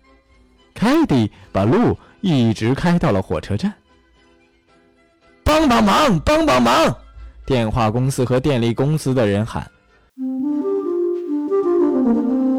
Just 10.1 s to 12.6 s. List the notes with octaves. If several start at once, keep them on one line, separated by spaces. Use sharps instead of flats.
C4
D4
G4
F4
D4
G4
F4
D4
C4
A#3
D4
C4